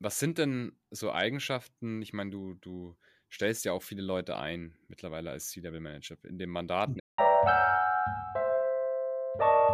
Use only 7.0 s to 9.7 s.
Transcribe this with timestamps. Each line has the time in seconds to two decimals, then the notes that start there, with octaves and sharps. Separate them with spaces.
7.18 B4 C#5 D5 E5 G5 A#5
7.46 F#5 G#5 E6 F6 G6
8.35 C5 E5
9.39 A#4 D5 D#5 A5 C#6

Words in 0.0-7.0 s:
was sind denn so Eigenschaften? Ich meine, du, du stellst ja auch viele Leute ein, mittlerweile als C-Level-Manager. In den Mandaten, mhm.